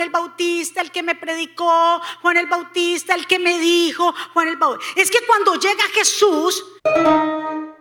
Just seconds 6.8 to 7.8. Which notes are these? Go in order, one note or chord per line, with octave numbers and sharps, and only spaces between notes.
D#5
E4
D#4